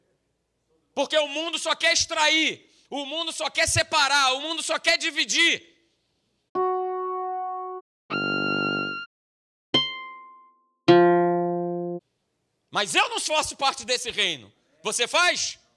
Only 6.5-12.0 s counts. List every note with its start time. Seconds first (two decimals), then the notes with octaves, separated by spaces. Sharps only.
6.55 F#4
8.11 G1 F6
9.74 C6
10.88 F3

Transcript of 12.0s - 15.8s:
Mas eu não faço parte desse reino. Você faz?